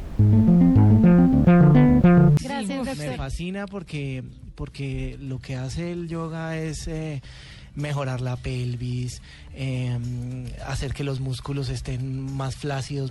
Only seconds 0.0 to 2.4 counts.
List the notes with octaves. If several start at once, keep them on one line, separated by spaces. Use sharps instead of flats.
G#2
A3
F3
C4
G#2
A3
F3
C4
D2
F3
D3
B3
D2
F3
D3